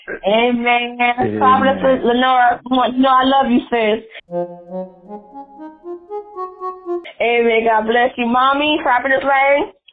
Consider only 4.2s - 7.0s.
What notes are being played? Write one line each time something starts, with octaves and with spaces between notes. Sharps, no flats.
F3
F#3
G#3
C#4
D#4
F4
G#4
F#4
F#4
F4